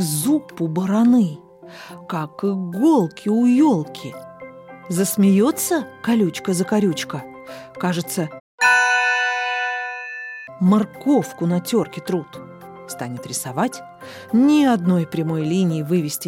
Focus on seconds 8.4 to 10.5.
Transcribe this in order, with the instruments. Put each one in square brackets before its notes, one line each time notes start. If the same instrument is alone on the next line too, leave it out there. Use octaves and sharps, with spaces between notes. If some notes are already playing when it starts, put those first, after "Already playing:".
[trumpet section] B4 F#5 [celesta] A#5 B5 F#6 [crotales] A6 D#7 E7